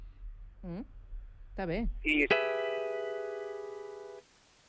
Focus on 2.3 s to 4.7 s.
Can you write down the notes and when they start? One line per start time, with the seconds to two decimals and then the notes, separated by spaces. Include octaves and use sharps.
2.31 G4 G#4 B4 E5